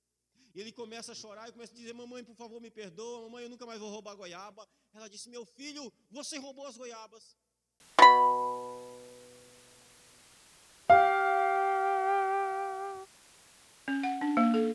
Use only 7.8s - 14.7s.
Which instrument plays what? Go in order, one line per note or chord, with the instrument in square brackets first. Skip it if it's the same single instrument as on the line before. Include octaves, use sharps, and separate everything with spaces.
[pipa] B2 B5
[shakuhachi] G4 [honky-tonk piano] F5
[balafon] C#4
F#5
D4
A#3
A4